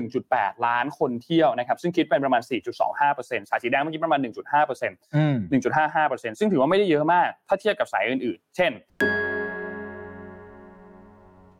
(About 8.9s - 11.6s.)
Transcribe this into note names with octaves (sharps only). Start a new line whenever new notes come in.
F#2 G#3 G#6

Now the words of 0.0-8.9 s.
1.8 ล้านคนเที่ยวนะครับซึ่งคิดเป็นประมาณ 4.25%สายสีแดงเมื่อกี้ประมาณ 1.5%อืม 1.55%ซึ่งถือว่าไม่ได้เยอะมาก ถ้าเทียบกับสายอื่นๆ เช่น